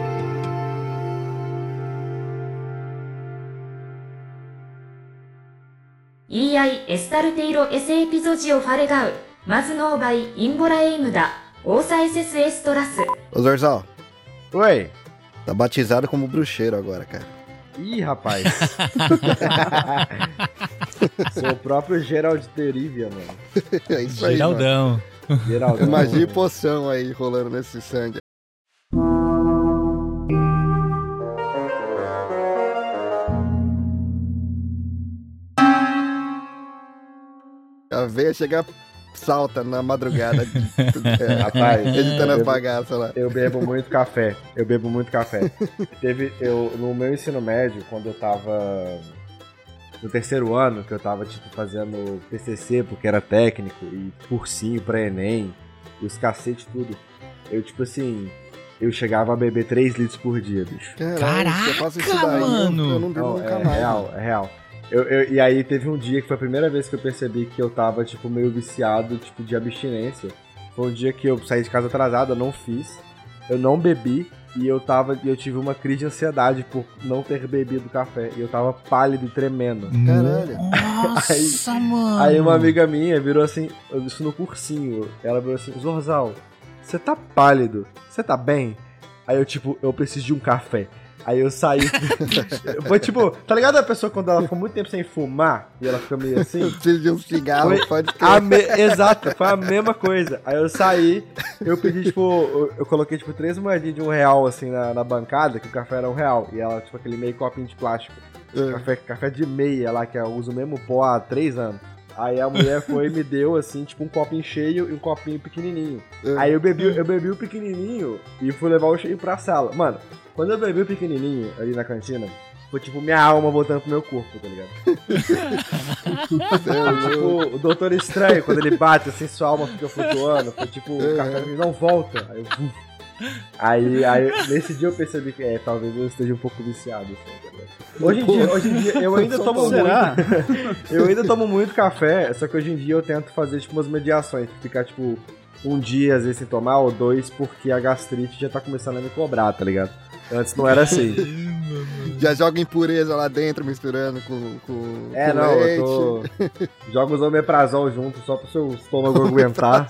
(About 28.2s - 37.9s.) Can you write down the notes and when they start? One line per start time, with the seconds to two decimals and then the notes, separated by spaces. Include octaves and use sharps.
28.93 D#1 E3 B3 C4
30.29 D#3 G4
31.19 A#2
31.38 A#4
31.54 C#3
31.67 C5
31.80 A2
31.95 G2
32.29 F#3
32.55 A#3
32.75 F5
32.93 G#2
33.10 G#3
33.28 F2 B2 A#3
35.58 C4 C#4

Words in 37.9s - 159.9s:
A veia chega, salta na madrugada, é, Rapaz, editando as eu- bagaças lá. Eu bebo muito café. Eu bebo muito café. Teve eu no meu ensino médio, quando eu tava no terceiro ano, que eu tava tipo fazendo TCC porque era técnico e cursinho pra ENEM, e os cacete tudo. Eu tipo assim, eu chegava a beber 3 litros por dia, bicho. Caralho, se eu faço isso daí, eu- mano! Eu não durmo Não, nunca é mais. real, é real. Eu, eu- e aí teve um dia que foi a primeira vez que eu percebi que eu tava, tipo, meio viciado, tipo, de abstinência. Foi um dia que eu saí de casa atrasado, eu não fiz, eu não bebi, e eu tava. E eu tive uma crise de ansiedade por não ter bebido café. E eu tava pálido e tremendo. Caralho. Nossa, mano. Aí uma amiga minha virou assim, isso no cursinho, ela virou assim, Zorzal, você tá pálido, você tá bem? Aí eu tipo, eu preciso de um café. Aí eu saí. Foi tipo, tá ligado a pessoa quando ela ficou muito tempo sem fumar e ela fica meio assim? Eu preciso de um cigarro, Foi pode crer. me- Exato, foi a mesma coisa. Aí eu saí, eu pedi, tipo, eu, eu coloquei, tipo, três moedinhas de um real, assim, na, na bancada, que o café era um real. E ela, tipo, aquele meio copinho de plástico. É. Café, café de meia lá, que eu uso o mesmo pó há três anos. Aí a mulher foi e me deu, assim, tipo, um copinho cheio e um copinho pequenininho. É. Aí eu bebi, eu bebi o pequenininho e fui levar o cheio pra sala. Mano, quando eu bebi o pequenininho ali na cantina, foi tipo minha alma voltando pro meu corpo, tá ligado? Foi tipo o Doutor Estranho, quando ele bate assim, sua alma fica flutuando. Foi tipo, o café não volta. Aí, eu. Aí, aí nesse dia eu percebi que é, talvez eu esteja um pouco viciado. Assim, hoje, em dia, hoje em dia eu ainda tomo será? muito. eu ainda tomo muito café, só que hoje em dia eu tento fazer tipo umas mediações, ficar tipo um dia às vezes sem tomar ou dois, porque a gastrite já tá começando a me cobrar, tá ligado? Antes não era assim. Já joga impureza lá dentro, misturando com, com, É, com não, leite. eu tô. Joga os omeprazol junto só pro seu estômago aguentar.